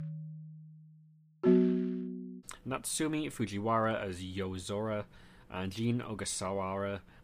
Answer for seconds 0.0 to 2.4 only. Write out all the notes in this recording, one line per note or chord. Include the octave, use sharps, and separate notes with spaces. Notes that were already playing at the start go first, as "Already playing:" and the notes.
Already playing: D#3
F#3 B3 F#4